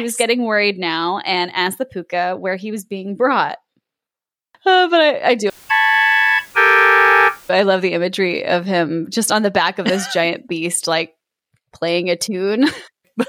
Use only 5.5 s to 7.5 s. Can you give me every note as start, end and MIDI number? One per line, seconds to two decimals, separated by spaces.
5.70 6.38 81
5.70 6.38 83
5.70 6.38 85
5.70 6.38 92
6.56 7.27 67
6.56 7.27 69
6.56 7.27 70
6.56 7.27 79
6.56 7.27 80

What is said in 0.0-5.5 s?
was getting worried now and asked the puka where he was being brought. Uh, but I, I do.